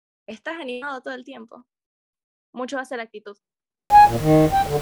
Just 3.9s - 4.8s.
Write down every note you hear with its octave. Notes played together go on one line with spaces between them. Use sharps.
G#5
A#2
D#3
G5
D3